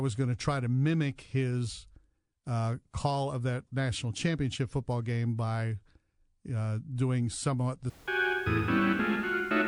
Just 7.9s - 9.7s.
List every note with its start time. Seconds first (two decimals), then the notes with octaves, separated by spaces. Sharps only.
8.08 F#4 G4 G#5
8.46 E2 A2 G#4 D#6
8.68 G3 B3 C#4 E4
8.99 G#3 A3 F4
9.23 F4 F#4
9.51 A3 D#4 F4 F#4 C#5 E5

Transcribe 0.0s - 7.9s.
was going to try to mimic his uh, call of that national championship football game by uh, doing somewhat the